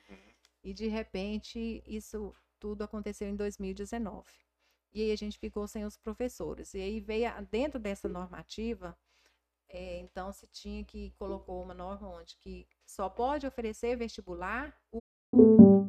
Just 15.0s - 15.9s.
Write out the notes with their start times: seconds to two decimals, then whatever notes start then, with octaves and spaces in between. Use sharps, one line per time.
15.33 B3
15.38 A3
15.59 G3